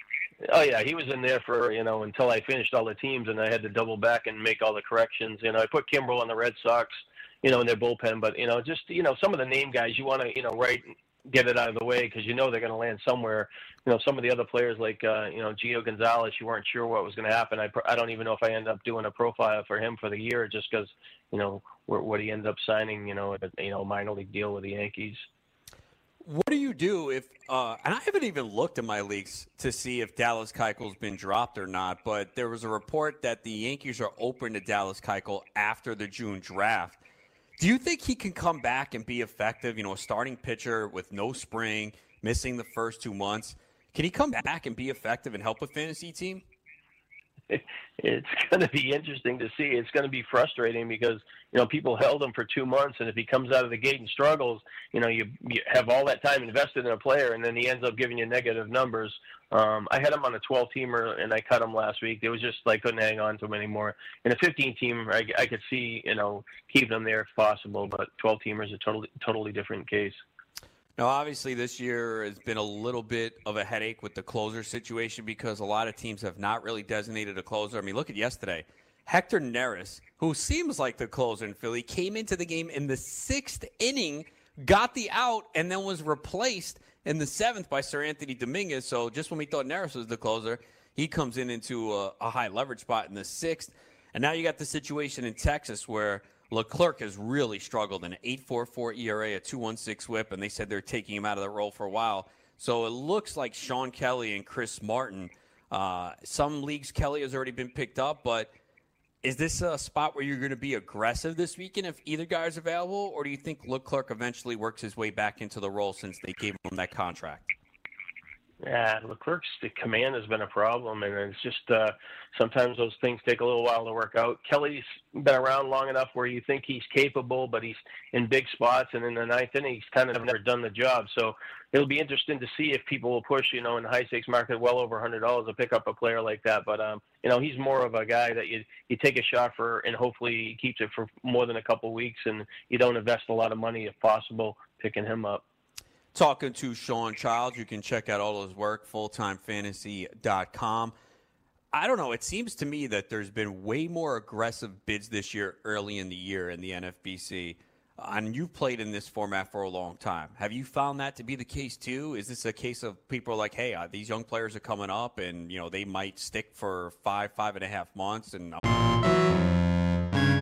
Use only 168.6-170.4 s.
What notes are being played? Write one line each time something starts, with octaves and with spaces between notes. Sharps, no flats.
A1 A#2 C6
E3 F#3 E5
F2
G2 C#3 G#6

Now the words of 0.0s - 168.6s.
Oh yeah, he was in there for you know until I finished all the teams, and I had to double back and make all the corrections. You know, I put Kimbrel on the Red Sox, you know, in their bullpen, but you know, just you know, some of the name guys you want to you know write get it out of the way because you know they're going to land somewhere. You know, some of the other players like uh, you know Gio Gonzalez, you weren't sure what was going to happen. I I don't even know if I end up doing a profile for him for the year just because you know what he ends up signing. You know, a, you know minor league deal with the Yankees. What do you do if? Uh, and I haven't even looked at my leaks to see if Dallas Keuchel's been dropped or not. But there was a report that the Yankees are open to Dallas Keuchel after the June draft. Do you think he can come back and be effective? You know, a starting pitcher with no spring, missing the first two months. Can he come back and be effective and help a fantasy team? It's going to be interesting to see. It's going to be frustrating because you know people held him for two months, and if he comes out of the gate and struggles, you know you, you have all that time invested in a player, and then he ends up giving you negative numbers. Um, I had him on a 12 teamer, and I cut him last week. It was just like couldn't hang on to him anymore. In a 15 team, I, I could see you know keeping him there if possible, but 12 teamer is a totally totally different case. Now, obviously, this year has been a little bit of a headache with the closer situation because a lot of teams have not really designated a closer. I mean, look at yesterday. Hector Neris, who seems like the closer in Philly, came into the game in the sixth inning, got the out, and then was replaced in the seventh by Seranthony Dominguez. So just when we thought Neris was the closer, he comes in into a, a high leverage spot in the sixth. And now you got the situation in Texas where– Leclerc has really struggled an 8.44 ERA, a 2.16 WHIP, and they said they're taking him out of the role for a while. So it looks like Shawn Kelley and Chris Martin. Uh, some leagues Kelley has already been picked up, but is this a spot where you're going to be aggressive this weekend if either guy is available, or do you think Leclerc eventually works his way back into the role since they gave him that contract? Yeah, Leclerc's the command has been a problem, and it's just uh, sometimes those things take a little while to work out. Kelley's been around long enough where you think he's capable, but he's in big spots, and in the ninth inning, he's kind of never done the job. So it'll be interesting to see if people will push, you know, in the high stakes market, well over hundred dollars to pick up a player like that. But um, you know, he's more of a guy that you you take a shot for, and hopefully he keeps it for more than a couple weeks, and you don't invest a lot of money if possible picking him up talking to Sean Childs. You can check out all his work, fulltimefantasy.com. I don't know. It seems to me that there's been way more aggressive bids this year, early in the year in the NFBC. And you've played in this format for a long time. Have you found that to be the case too? Is this a case of people like, hey, uh, these young players are coming up and, you know, they might stick for five, five and a half months and I